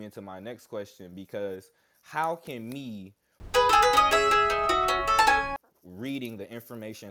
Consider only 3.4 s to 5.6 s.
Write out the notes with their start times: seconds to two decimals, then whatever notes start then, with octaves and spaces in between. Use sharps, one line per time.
3.54 G#4 B4
3.69 G#4 A4
3.82 B4
3.93 C#4 D#5
4.11 G#4 E5
4.31 G#4
4.50 D#4
4.69 F#4
4.88 C#4
5.08 A4
5.19 A5
5.27 C#4 G#5